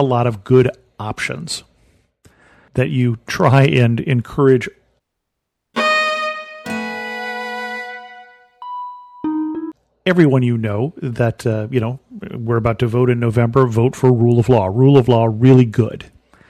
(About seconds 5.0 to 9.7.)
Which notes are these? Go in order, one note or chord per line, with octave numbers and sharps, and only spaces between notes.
D#5
A3 B4 F#5 G#5
B5
D#4
E4